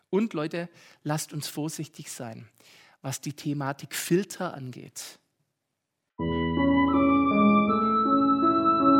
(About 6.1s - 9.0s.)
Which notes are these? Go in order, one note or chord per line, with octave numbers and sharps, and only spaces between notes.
E2 B5
C#4
E6
C#4 D6
G#3
A3 E6
C#4
E4
C#4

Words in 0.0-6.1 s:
Und Leute, lasst uns vorsichtig sein, was die Thematik Filter angeht